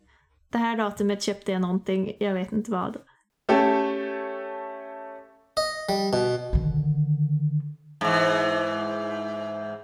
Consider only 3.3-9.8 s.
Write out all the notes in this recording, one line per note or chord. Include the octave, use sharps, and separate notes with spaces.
A3 C#4 G4 A4
D#5
G3
B2
D3 D#3
G#2 E3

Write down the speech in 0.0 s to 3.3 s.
Det här datumet köpte jag någonting, jag vet inte vad.